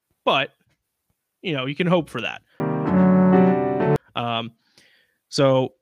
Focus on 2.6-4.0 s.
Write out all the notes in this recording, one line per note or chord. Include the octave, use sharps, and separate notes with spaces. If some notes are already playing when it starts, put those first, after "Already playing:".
Already playing: C3 D#3 G3 A#3
F#2 D3 F#3 A3
C3 G3 D4 F#4
D3 F#3 A3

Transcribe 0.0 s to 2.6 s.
but you know you can hope for that.